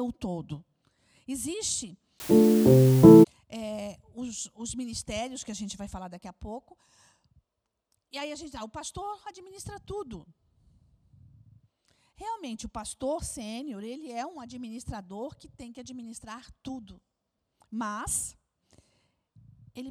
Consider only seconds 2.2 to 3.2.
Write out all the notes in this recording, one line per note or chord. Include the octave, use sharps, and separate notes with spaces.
A3 D4 F4
C3
E3 A3 E4 A4